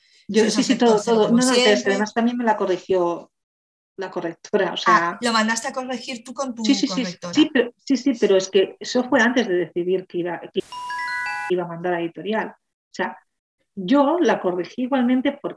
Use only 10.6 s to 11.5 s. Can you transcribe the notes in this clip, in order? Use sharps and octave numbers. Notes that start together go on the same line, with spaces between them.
B5
B5 G#6
B6
F#6
G#5 E7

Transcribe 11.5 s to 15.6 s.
iba a mandar a editorial. O sea, yo la corregí igualmente